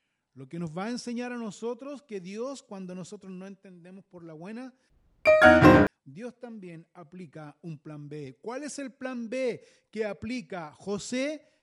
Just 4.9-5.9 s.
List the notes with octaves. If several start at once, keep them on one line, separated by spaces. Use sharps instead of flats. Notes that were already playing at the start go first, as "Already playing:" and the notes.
D#5 D7
E2 D#4 F#5 F6 G#6
E1 E2 G2 D#3 F#3 C5
G2 G#3